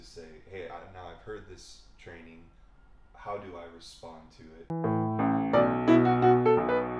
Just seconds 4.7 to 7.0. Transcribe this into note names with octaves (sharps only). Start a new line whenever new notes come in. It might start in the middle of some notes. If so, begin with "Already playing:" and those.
Already playing: E3
A2
A1
B1 D5
B2 E4
F#4
B2 F#4
A4
B1
B4